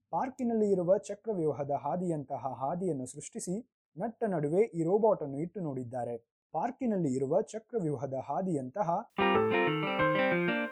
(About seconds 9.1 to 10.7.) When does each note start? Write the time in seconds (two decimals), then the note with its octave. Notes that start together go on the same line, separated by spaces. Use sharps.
9.18 G3 C4 F4 G4 A#4
9.34 A2 A4
9.51 G3 C4 F4 A#4
9.67 D#3
9.83 G3 C4
9.99 D#3 C5
10.15 G3 C4
10.32 F3
10.48 A#3 D4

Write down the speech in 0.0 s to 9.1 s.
ಪಾರ್ಕಿನಲ್ಲಿ ಇರುವ ಚಕ್ರವ್ಯೂಹದ ಹಾದಿಯಂತಹ ಹಾದಿಯನ್ನು ಸೃಷ್ಟಿಸಿ ನಟ್ಟ ನಡುವೆ ಈ ರೋಬೋಟ್ ಅನ್ನು ಇಟ್ಟು ನೋಡಿದ್ದಾರೆ. ಪಾರ್ಕಿನಲ್ಲಿ ಇರುವ ಚಕ್ರವ್ಯೂಹದ ಹಾದಿಯಂತಹ